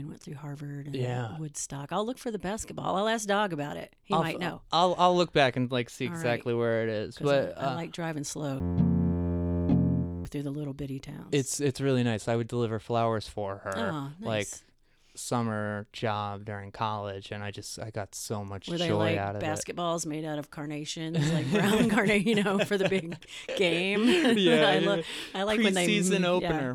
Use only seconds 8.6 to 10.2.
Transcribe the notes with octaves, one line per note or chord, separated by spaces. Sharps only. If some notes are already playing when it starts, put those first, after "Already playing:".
Already playing: F2
C#3 F3 A#3
C3 F3 A#3 C#4